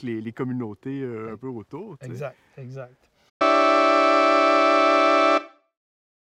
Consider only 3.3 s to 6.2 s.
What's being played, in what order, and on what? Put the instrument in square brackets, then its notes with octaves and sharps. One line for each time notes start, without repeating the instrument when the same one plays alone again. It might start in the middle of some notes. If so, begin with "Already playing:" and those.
[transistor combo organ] D4 E4 G4 C#5 D5 E5